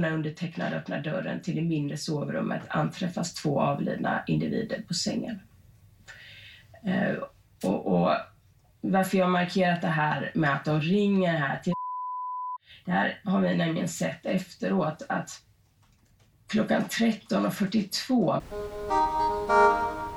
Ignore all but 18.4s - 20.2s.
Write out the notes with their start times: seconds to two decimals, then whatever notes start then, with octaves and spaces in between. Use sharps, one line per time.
18.51 G#3
18.70 G#3
18.90 D#4 G4
19.09 D#4
19.18 G#4
19.28 G#3
19.48 G#3 A#3 A#4
19.68 D#4
19.87 D#4